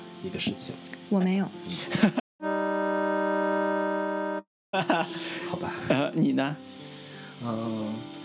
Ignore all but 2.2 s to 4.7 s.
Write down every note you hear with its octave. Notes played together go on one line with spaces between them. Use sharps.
G3 D#4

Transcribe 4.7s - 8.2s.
好吧？呃，你呢？嗯，